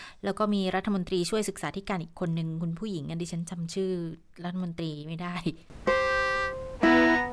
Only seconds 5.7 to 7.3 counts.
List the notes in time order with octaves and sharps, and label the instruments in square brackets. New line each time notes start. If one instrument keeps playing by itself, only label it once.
[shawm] G4 [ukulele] C5
[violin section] B3 [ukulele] E4 [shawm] A#5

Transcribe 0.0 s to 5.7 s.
แล้วก็มีรัฐมนตรีช่วยศึกษาธิการอีกคนหนึ่งคุณผู้หญิงอันดิฉันจำชื่อรัฐมนตรีไม่ได้